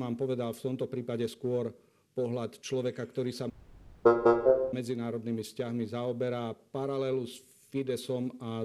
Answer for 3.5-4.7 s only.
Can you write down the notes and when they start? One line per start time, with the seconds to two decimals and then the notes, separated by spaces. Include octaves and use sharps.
4.05 A#2
4.25 A#2
4.45 C3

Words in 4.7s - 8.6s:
medzinárodnými vzťahmi zaoberá. Paralelu s Fidesom a